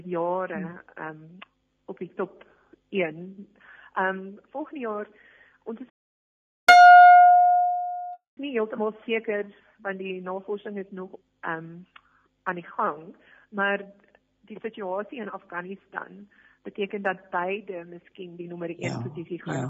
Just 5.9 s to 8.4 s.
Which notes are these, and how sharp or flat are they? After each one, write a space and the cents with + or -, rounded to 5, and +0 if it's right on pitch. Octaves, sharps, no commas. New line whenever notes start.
F5 +40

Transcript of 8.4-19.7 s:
nie heeltemal seker want die navorsing is nog ehm um, aan die gang, maar die situasie in Afghanistan beteken dat beide miskien die nommer 1 ja, posisie gaan ja.